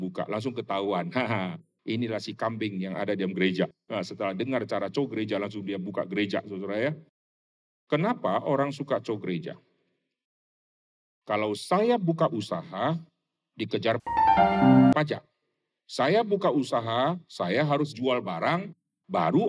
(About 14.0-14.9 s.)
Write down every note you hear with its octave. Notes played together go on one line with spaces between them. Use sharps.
A#5
A5
G5
G3 F5
C3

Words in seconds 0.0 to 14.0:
buka, langsung ketahuan. Inilah si kambing yang ada di dalam gereja. Nah, setelah dengar cara co gereja langsung dia buka gereja, saudara ya. Kenapa orang suka co gereja? Kalau saya buka usaha, dikejar